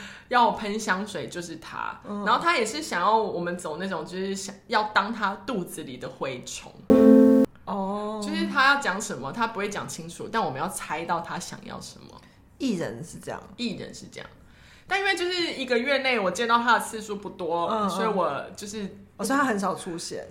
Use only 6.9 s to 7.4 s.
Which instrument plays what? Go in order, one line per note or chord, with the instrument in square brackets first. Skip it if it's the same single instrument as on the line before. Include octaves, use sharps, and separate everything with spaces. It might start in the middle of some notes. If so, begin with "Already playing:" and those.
Already playing: [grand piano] A3 C4